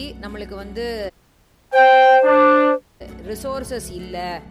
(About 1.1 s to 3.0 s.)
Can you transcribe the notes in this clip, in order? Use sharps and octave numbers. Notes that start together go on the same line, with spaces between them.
C5 G5
D4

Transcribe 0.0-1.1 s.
நம்மளுக்கு வந்து